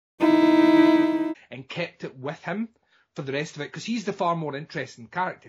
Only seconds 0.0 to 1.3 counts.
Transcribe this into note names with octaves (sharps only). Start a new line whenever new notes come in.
D#4 E4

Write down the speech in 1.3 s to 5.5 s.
and kept it with him for the rest of it because he's the far more interesting character.